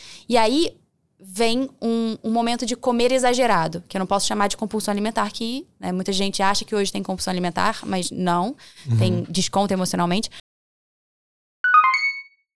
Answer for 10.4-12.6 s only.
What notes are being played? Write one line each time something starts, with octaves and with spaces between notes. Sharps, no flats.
F#6
D#6
C6
C#7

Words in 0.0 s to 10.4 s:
E aí, vem um, um, momento de comer exagerado, que eu não posso chamar de compulsão alimentar, que né, muita gente acha que hoje tem compulsão alimentar, mas não, uhum. tem desconto emocionalmente.